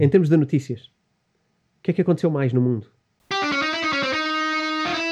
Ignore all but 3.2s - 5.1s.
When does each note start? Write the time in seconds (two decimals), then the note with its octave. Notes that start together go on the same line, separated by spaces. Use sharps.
3.31 G4
3.42 D4
3.52 C#4
3.62 D#4
3.72 E4
3.82 D#4
3.93 C#4
4.03 C4
4.13 D#4
4.85 F4
4.94 E4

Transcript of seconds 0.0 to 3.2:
em termos de notícias. O que é que aconteceu mais no mundo?